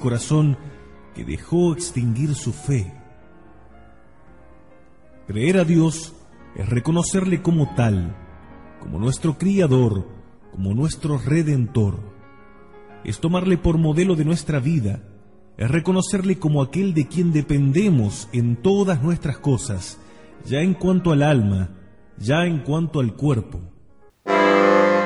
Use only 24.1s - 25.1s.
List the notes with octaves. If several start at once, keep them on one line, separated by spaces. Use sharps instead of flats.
G2 F3 E4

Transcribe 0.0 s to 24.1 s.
corazón que dejó extinguir su fe? Creer a Dios es reconocerle como tal, como nuestro Criador, como nuestro Redentor es tomarle por modelo de nuestra vida, es reconocerle como aquel de quien dependemos en todas nuestras cosas, ya en cuanto al alma, ya en cuanto al cuerpo,